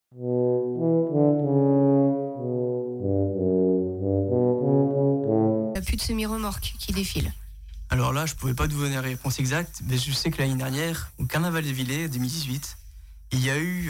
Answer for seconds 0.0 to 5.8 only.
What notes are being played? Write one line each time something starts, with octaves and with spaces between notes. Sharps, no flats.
B2
E3
D3
C#3
B2
G2
F#2
G2
B2
C#3
C#3
A2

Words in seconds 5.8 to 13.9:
a plus de semi-remorques qui défilent. Alors là, je pouvais pas vous donner la réponse exacte, mais je sais que l'année dernière, au Carnaval des Villers 2018, il y a eu